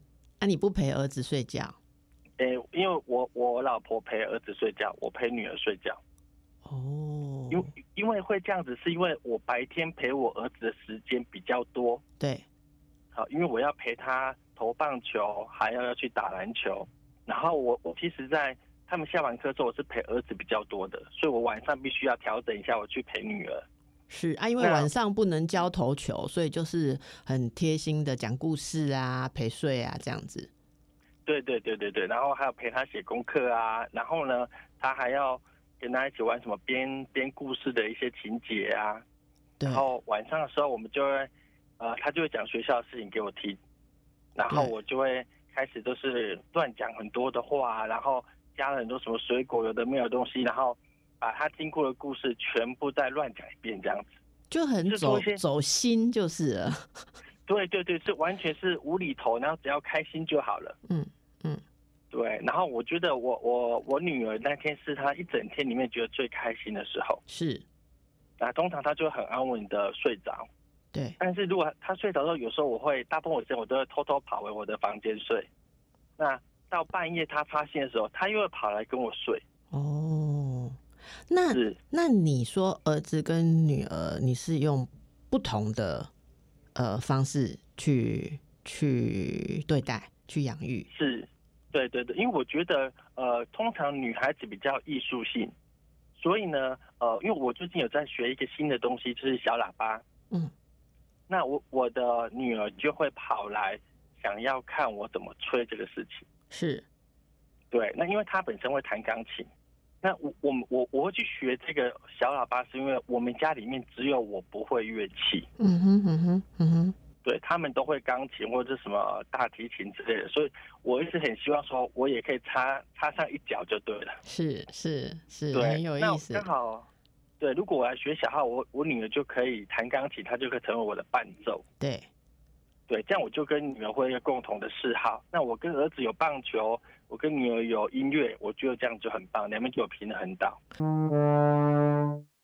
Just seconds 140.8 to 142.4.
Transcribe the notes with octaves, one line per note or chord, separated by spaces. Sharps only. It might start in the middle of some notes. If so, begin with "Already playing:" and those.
Already playing: D#3
D3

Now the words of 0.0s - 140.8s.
那你不陪儿子睡觉？诶，因为我我老婆陪儿子睡觉，我陪女儿睡觉。哦，因因为会这样子，是因为我白天陪我儿子的时间比较多。对，好，因为我要陪他投棒球，还要要去打篮球。然后我我其实，在他们下完课之后，我是陪儿子比较多的，所以我晚上必须要调整一下，我去陪女儿。是啊，因为晚上不能教投球，所以就是很贴心的讲故事啊，陪睡啊，这样子。对对对对对，然后还要陪他写功课啊，然后呢，他还要跟他一起玩什么编编故事的一些情节啊。然后晚上的时候，我们就会，呃，他就会讲学校的事情给我听，然后我就会开始都是乱讲很多的话，然后加了很多什么水果有的没有东西，然后把他经过的故事全部再乱讲一遍，这样子就很走走心就是了。对对对，是完全是无厘头，然后只要开心就好了。嗯。嗯，对，然后我觉得我我我女儿那天是她一整天里面觉得最开心的时候，是，那通常她就很安稳的睡着，对，但是如果她睡着之后，有时候我会大部分时间我都会偷偷跑回我的房间睡，那到半夜她发现的时候，她又会跑来跟我睡。哦，那那你说儿子跟女儿，你是用不同的呃方式去去对待？去养育？是，对对对，因为我觉得呃，通常女孩子比较艺术性，所以呢，呃，因为我最近有在学一个新的东西，就是小喇叭，嗯，那我我的女儿就会跑来想要看我怎么吹这个事情，是，对，那因为她本身会弹钢琴，那我我我我会去学这个小喇叭，是因为我们家里面只有我不会乐器，嗯哼嗯哼嗯哼。对他们都会钢琴或者什么大提琴之类的，所以我一直很希望说，我也可以插插上一脚就对了。是是是，很有意思。刚好，对，如果我要学小号，我我女儿就可以弹钢琴，她就可以成为我的伴奏。对。对，这样我就跟女儿会一个共同的嗜好。那我跟儿子有棒球，我跟女儿有音乐，我觉得这样就很棒，两边就有平衡到。